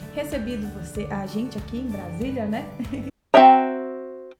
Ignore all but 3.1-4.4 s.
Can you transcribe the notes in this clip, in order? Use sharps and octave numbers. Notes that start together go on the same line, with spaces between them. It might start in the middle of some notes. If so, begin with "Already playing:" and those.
C4 F#4 E5 G5 A#5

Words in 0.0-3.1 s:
recebido você, a gente aqui em Brasília, né?